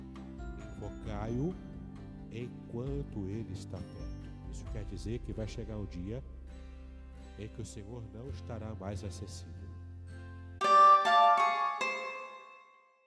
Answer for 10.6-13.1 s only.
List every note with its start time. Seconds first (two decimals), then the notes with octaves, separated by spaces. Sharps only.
10.61 G4 D5
11.05 D5 F5 A5
11.37 G#4 C#6
11.81 C5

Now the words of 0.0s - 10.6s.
Invocai-o enquanto ele está perto. Isso quer dizer que vai chegar um dia em que o Senhor não estará mais acessível.